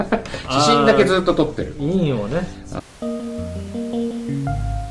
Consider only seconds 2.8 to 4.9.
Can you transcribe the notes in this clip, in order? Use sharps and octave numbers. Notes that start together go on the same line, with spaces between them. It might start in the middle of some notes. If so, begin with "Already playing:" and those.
A#3 D#5
A#3
F2
G3
A#3
A#3
A#3
C#3
G#1 F5